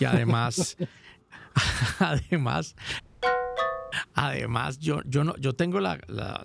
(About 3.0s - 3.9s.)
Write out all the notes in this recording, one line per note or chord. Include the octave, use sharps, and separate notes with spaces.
B4 F#5 C6 F6 F#6 A#6
C5 E5 C#6 D#6 A6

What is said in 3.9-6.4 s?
además, yo, yo no, yo tengo la, la,